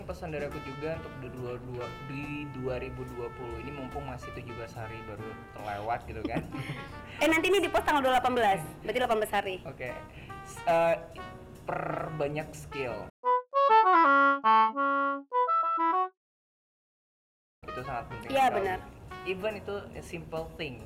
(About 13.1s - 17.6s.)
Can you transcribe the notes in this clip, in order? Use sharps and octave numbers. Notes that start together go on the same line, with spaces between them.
B4
C#5
A4
F#4
E4
C#4
A3
C#4
B4
E5
E5
E4
F#4